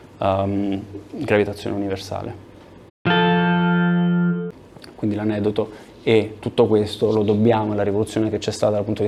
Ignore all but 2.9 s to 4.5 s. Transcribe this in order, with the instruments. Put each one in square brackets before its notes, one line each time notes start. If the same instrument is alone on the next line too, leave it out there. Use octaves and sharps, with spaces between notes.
[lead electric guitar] F3 A4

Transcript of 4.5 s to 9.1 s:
Quindi l'aneddoto e tutto questo lo dobbiamo alla rivoluzione che c'è stata dal punto di